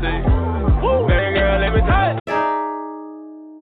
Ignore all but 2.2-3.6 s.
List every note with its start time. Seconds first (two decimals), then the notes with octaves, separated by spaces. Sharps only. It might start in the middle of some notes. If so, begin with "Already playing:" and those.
2.27 D#4 G#4 D5 E5